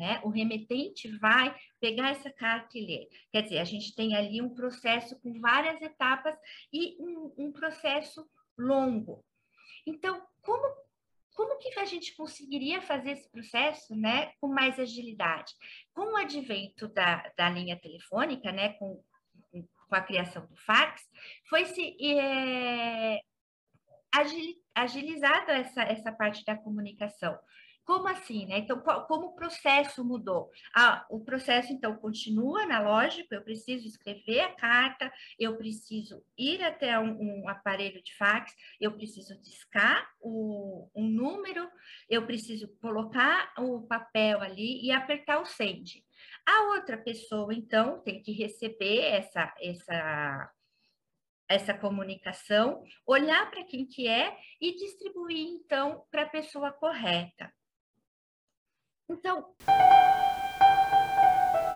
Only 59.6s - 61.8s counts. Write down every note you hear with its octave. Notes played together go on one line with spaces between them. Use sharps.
G5
F#5
G5
G5
G5
G5
F#5
E5